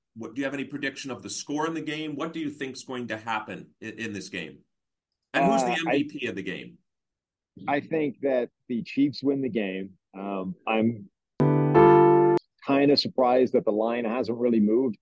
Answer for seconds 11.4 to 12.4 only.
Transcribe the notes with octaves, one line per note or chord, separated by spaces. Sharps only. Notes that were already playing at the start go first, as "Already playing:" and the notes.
Already playing: D3 B3 E4 G4
G3 F4 A4